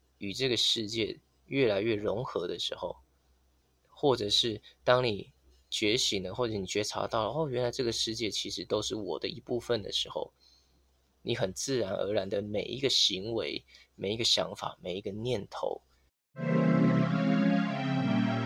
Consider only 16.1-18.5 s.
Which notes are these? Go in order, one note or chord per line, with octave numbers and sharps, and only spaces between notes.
C#3 E3 G3 A#3 C#4 C5 E5
C3 E3 G3 A#3 C#4
E3 G#3 C4 C#5 F5
F3 G#3 C#4
C#3 F3 C4 E5 G5
A#2 G3 A#3 C#4